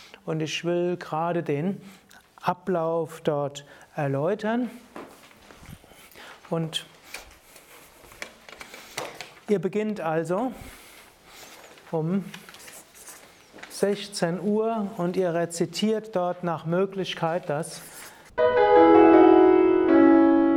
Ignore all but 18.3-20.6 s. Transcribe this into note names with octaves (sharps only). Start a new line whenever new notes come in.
B4 D#5
G#4 B4
E4 G#4
F#4
E4
D#4 F#4
C#4 E4